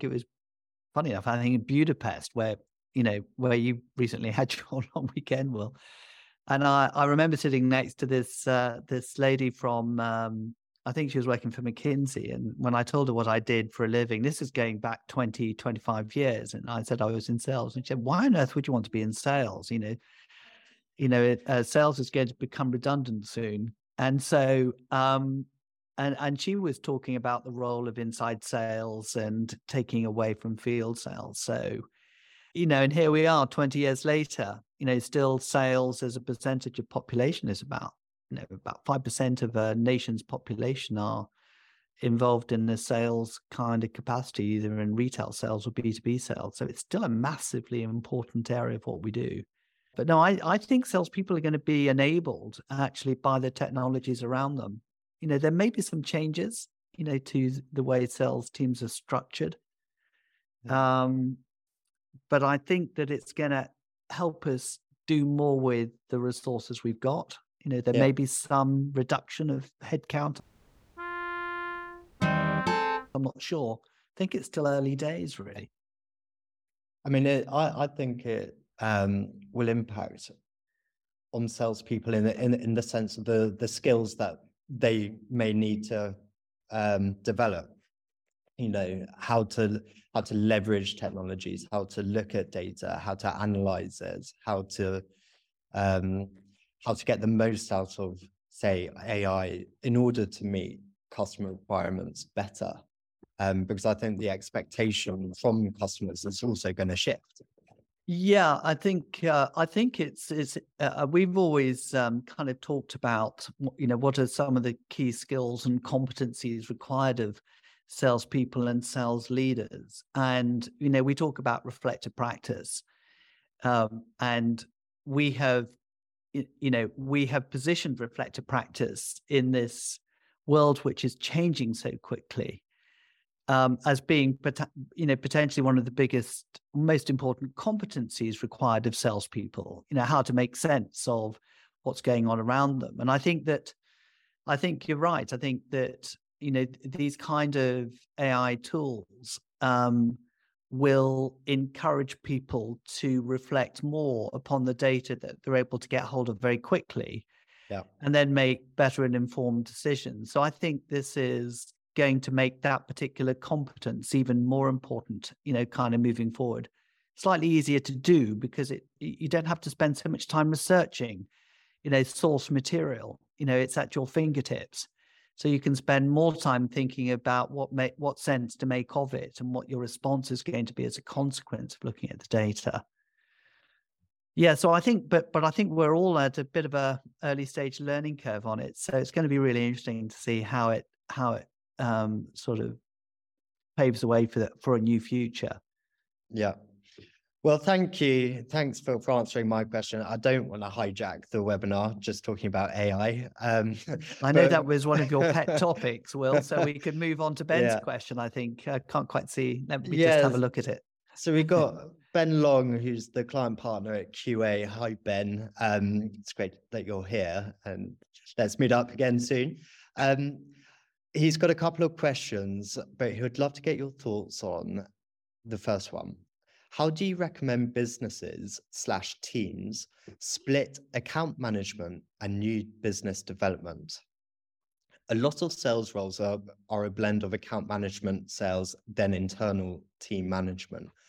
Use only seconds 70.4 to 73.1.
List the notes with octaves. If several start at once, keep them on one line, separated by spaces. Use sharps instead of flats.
F4
E2 D#3 G3 C4
C4 G#4 A4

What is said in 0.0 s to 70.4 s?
it was funny enough, I think in Budapest, where you know, where you recently had your long weekend, Will. And I, I remember sitting next to this uh, this lady from um, I think she was working for McKinsey. And when I told her what I did for a living, this is going back 20, 25 years. And I said I was in sales. And she said, Why on earth would you want to be in sales? You know, you know, it, uh, sales is going to become redundant soon. And so um, and and she was talking about the role of inside sales and taking away from field sales. So you know, and here we are 20 years later, you know, still sales as a percentage of population is about, you know, about 5% of a nation's population are involved in the sales kind of capacity, either in retail sales or B2B sales. So it's still a massively important area of what we do. But no, I, I think salespeople are going to be enabled actually by the technologies around them. You know, there may be some changes, you know, to the way sales teams are structured. Um, but I think that it's going to help us do more with the resources we've got You know, there yeah. may be some reduction of headcount.